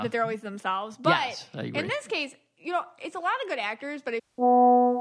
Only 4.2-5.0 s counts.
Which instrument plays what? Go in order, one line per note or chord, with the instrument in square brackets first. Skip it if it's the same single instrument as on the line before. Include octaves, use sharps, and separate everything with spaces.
[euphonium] B3